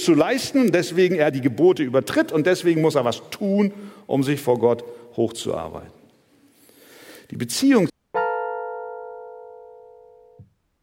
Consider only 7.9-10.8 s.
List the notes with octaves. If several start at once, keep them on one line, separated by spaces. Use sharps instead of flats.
A4 B4 F5 A5 A#5 F6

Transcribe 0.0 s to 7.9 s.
zu leisten, deswegen er die Gebote übertritt und deswegen muss er was tun, um sich vor Gott hochzuarbeiten. Die Beziehung